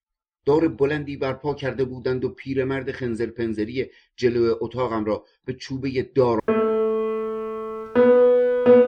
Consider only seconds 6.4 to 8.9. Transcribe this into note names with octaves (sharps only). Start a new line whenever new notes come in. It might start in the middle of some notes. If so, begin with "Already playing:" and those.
A3
B3
B3